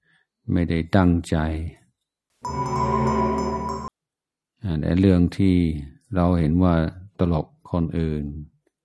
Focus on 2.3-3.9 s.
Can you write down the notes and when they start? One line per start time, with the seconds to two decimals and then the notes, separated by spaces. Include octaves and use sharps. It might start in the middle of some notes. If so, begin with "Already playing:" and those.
2.45 D2 C3 F#3 B5
2.66 B5
2.76 C6
3.07 B5
3.38 B5
3.69 C6